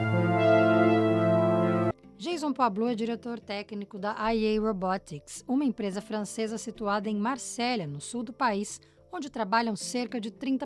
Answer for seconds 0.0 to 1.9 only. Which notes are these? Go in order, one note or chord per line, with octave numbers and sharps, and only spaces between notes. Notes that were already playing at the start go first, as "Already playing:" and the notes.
Already playing: A2 F5
F3
A2 E5
F3
A2 E5
F3
A2
F3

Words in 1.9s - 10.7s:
Jason Pablo é diretor técnico da IA Robotics, uma empresa francesa situada em Marsella, no sul do país, onde trabalham cerca de 30